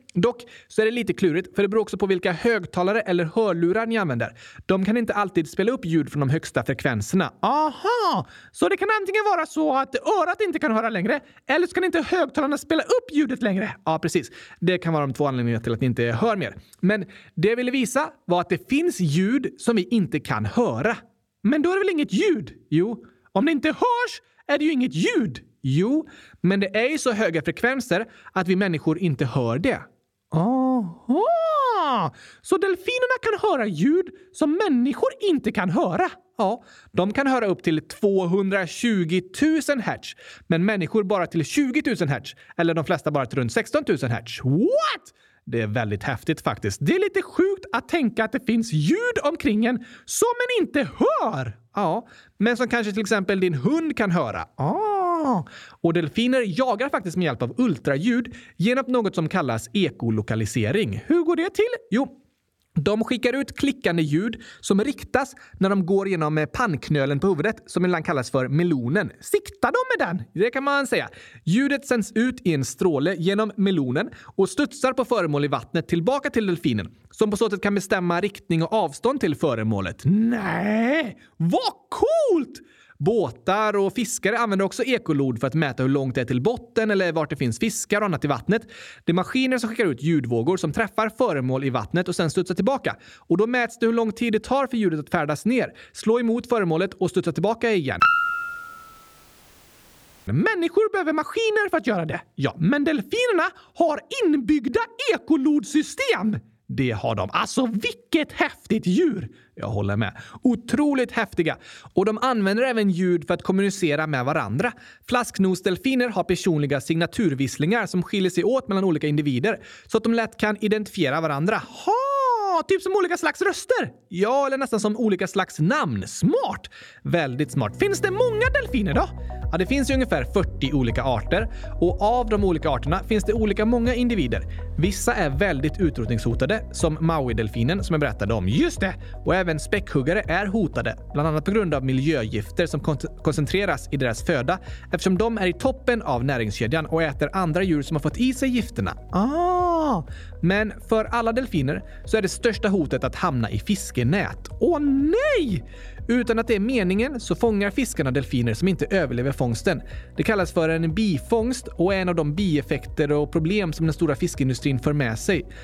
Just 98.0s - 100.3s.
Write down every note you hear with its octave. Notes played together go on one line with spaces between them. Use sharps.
E6 F6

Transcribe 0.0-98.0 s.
Dock så är det lite klurigt, för det beror också på vilka högtalare eller hörlurar ni använder. De kan inte alltid spela upp ljud från de högsta frekvenserna. Aha! Så det kan antingen vara så att örat inte kan höra längre, eller så kan inte högtalarna spela upp ljudet längre. Ja, precis. Det kan vara de två anledningarna till att ni inte hör mer. Men det jag ville visa var att det finns ljud som vi inte kan höra. Men då är det väl inget ljud? Jo. Om det inte hörs är det ju inget ljud. Jo, men det är ju så höga frekvenser att vi människor inte hör det. Aha! Så delfinerna kan höra ljud som människor inte kan höra? Ja, de kan höra upp till 220 000 hertz, men människor bara till 20 000 hertz. Eller de flesta bara till runt 16 000 hertz. What? Det är väldigt häftigt faktiskt. Det är lite sjukt att tänka att det finns ljud omkring en som en inte hör. Ja, men som kanske till exempel din hund kan höra. Ah. Och delfiner jagar faktiskt med hjälp av ultraljud genom något som kallas ekolokalisering. Hur går det till? Jo, de skickar ut klickande ljud som riktas när de går genom pannknölen på huvudet, som ibland kallas för melonen. Siktar de med den? Det kan man säga. Ljudet sänds ut i en stråle genom melonen och studsar på föremål i vattnet tillbaka till delfinen, som på så sätt kan bestämma riktning och avstånd till föremålet. Nej, vad coolt! Båtar och fiskare använder också ekolod för att mäta hur långt det är till botten eller vart det finns fiskar och annat i vattnet. Det är maskiner som skickar ut ljudvågor som träffar föremål i vattnet och sen studsar tillbaka. Och då mäts det hur lång tid det tar för ljudet att färdas ner, slå emot föremålet och studsa tillbaka igen.